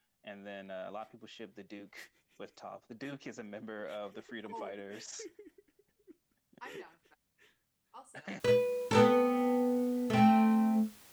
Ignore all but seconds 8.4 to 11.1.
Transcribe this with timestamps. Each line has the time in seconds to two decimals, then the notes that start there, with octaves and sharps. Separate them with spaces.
8.44 B4
8.91 B3 C4 A4
10.10 A3 C4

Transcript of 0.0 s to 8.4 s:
and then uh, a lot of people ship the Duke with Toph. The Duke is a member of the Freedom Oh. Fighters. I'm down for that. I'll say